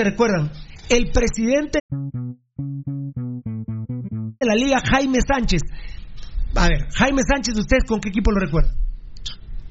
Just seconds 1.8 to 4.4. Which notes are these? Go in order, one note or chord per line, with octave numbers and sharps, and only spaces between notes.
C#3 C#4
B2 B3
C#3 C#4
C#3 C#4
B2 B3
A2 A3
A2 A3
B2 B3
G3
A2 A3